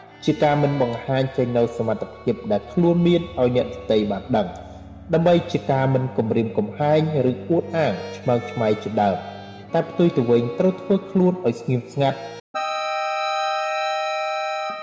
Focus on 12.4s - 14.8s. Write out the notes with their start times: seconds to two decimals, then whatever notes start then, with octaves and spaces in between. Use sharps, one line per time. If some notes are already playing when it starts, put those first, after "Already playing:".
12.55 D#5 G5 E6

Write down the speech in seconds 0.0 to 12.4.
ជាការមិនបង្ហាញចេញនៅសមត្ថភាពដែលខ្លួនមានឲ្យអ្នកដទៃបានដឹងដើម្បីជាការមិនគំរាមកំហែងឬអួតអាងឆ្មើងឆ្មៃជាដើមតែផ្ទុយទៅវិញត្រូវធ្វើខ្លួនឲ្យស្ងៀមស្ងាត់